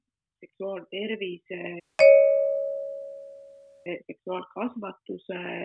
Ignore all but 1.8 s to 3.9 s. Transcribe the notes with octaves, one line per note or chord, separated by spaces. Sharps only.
C#5 D#5